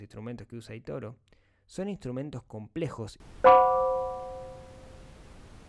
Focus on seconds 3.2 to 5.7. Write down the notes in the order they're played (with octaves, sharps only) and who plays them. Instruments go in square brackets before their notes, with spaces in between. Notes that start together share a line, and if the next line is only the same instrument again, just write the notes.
[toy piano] C5 F#5 B5 D6